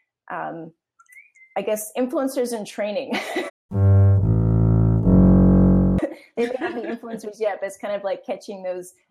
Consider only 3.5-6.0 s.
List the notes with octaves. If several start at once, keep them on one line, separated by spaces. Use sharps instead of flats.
G2
A1
F#1